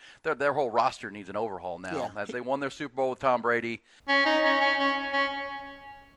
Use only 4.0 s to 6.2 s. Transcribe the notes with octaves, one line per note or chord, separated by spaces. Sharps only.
C#4
D#4
C#4
C#4
C#4
C#4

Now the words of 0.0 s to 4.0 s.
Their, their whole roster needs an overhaul now. Yeah. As they won their Super Bowl with Tom Brady.